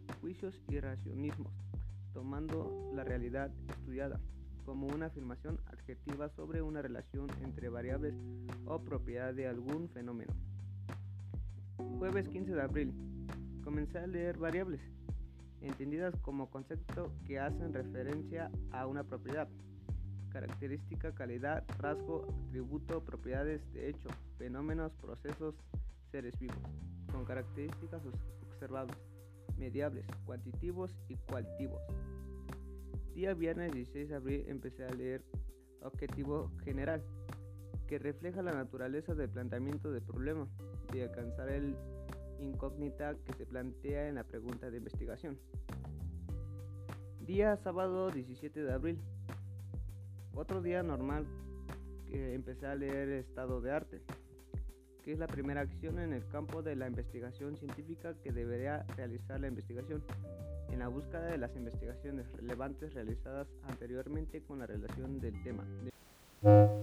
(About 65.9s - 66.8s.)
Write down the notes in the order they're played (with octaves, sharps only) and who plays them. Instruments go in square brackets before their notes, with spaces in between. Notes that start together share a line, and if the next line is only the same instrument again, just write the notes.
[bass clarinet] G#2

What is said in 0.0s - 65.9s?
juicios y racionismos, tomando la realidad estudiada como una afirmación adjetiva sobre una relación entre variables o propiedad de algún fenómeno. Jueves 15 de abril. Comencé a leer variables, entendidas como concepto que hacen referencia a una propiedad, característica, calidad, rasgo, atributo, propiedades de hecho, fenómenos, procesos, seres vivos, con características observables, mediables, cuantitativos y cualitativos. Día viernes 16 de abril empecé a leer Objetivo General, que refleja la naturaleza del planteamiento del problema, de alcanzar el incógnita que se plantea en la pregunta de investigación. Día sábado 17 de abril. Otro día normal que empecé a leer Estado de Arte, que es la primera acción en el campo de la investigación científica que debería realizar la investigación en la búsqueda de las investigaciones relevantes realizadas anteriormente con la relación del tema de